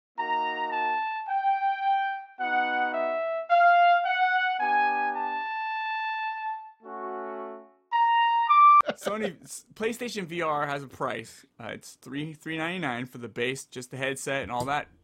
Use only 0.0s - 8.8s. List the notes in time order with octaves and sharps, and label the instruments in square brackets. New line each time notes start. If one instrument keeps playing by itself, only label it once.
[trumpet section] A#3 D#4 F#4 A#5
A5
G5
B3 D#4 F#4 F#5
E5
F5
F#5
B3 D4 G4 G#5
A5
A3 C#4 F#4
A#5
D6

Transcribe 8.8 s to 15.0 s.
Sony PlayStation VR has a price. Uh, it's three three ninety nine for the base, just the headset and all that